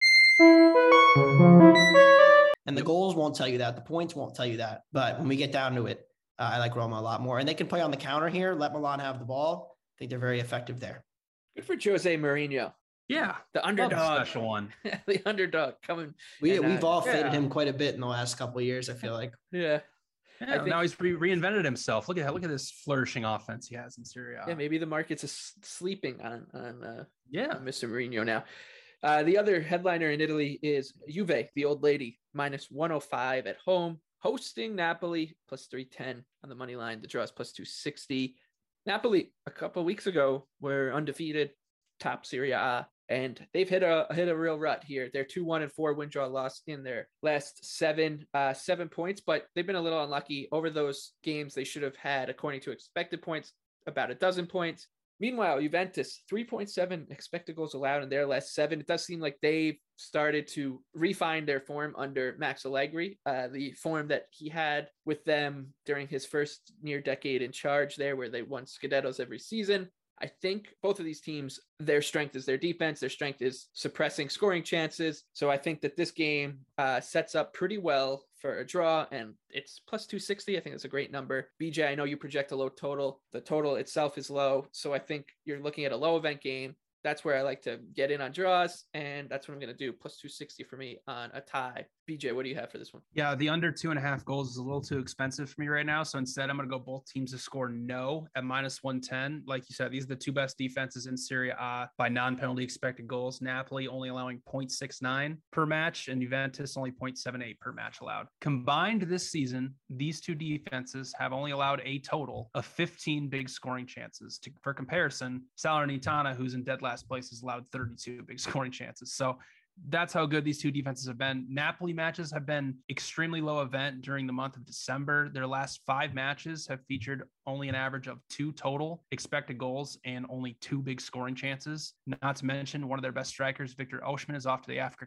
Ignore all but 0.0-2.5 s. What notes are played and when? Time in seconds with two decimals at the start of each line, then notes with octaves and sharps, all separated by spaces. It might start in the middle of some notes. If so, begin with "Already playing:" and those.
0.01 C7
0.39 E4
0.75 B4
0.92 C#6
1.16 C#3
1.39 F3
1.60 E4
1.75 B6
1.94 C#5
2.19 D5